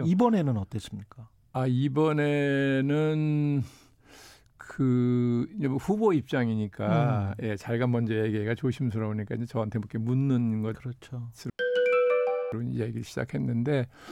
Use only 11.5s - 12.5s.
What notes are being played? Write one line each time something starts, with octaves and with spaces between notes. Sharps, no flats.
B4 G6 G7
B4 F#6 F#7
D7
B4 E6 E7
D5 D6 D7
G5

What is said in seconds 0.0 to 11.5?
이번에는 어땠습니까? 아 이번에는 그 이제 뭐 후보 입장이니까 음. 예, 자기가 먼저 얘기가 조심스러우니까 이제 저한테 이렇게 묻는 것으로 그렇죠.